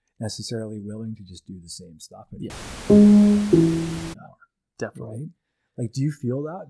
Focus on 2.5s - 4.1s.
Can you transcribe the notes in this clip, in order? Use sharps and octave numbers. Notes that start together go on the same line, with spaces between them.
G#3
E3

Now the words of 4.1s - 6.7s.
anymore, Definitely. right? Like, do you feel that?